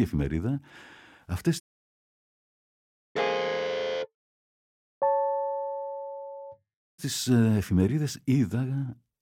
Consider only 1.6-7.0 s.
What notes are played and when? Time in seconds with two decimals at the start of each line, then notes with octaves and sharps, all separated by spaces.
3.16 G#3 A#3 G#4 A4 C5
5.02 C#5 A5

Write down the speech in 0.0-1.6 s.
εφημερίδα. Αυτές